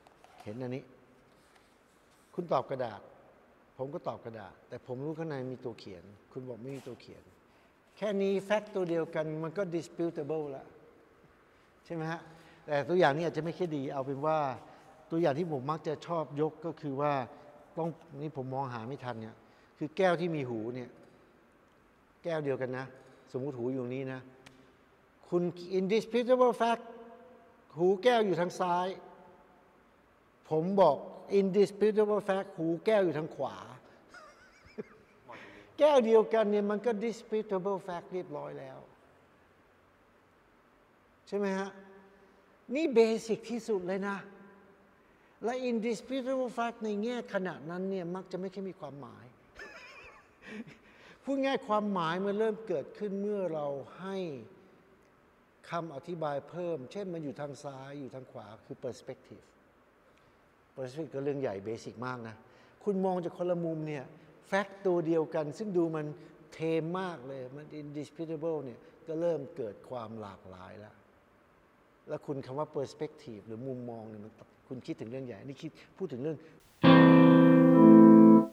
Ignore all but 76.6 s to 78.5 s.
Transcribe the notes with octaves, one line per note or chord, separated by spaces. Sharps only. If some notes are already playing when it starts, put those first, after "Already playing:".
E3 C4
A3 E4 A4